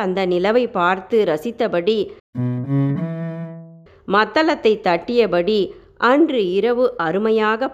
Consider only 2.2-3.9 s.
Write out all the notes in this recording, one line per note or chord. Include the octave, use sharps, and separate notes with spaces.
B2
C#3
E3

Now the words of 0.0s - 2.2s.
அந்த நிலவை பார்த்து ரசித்தபடி